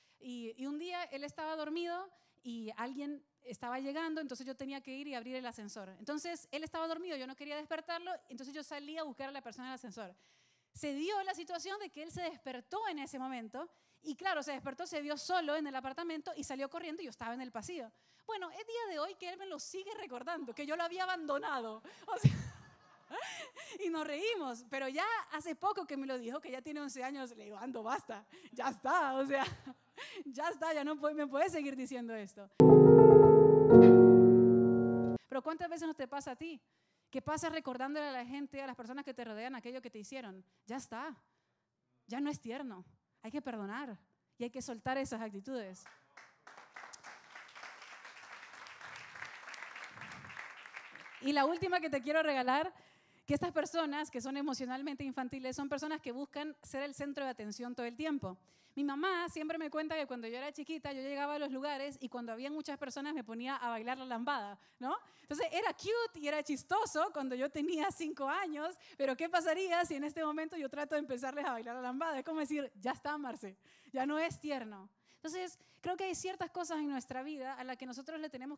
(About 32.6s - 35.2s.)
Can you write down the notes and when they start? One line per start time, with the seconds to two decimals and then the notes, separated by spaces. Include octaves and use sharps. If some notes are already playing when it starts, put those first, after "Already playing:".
Already playing: C3 D#3 F#3 A4 B4
32.69 G#4
32.86 A#4
32.98 A4
33.10 G#4
33.23 A4
33.70 A#2 F#3 A#3 A#4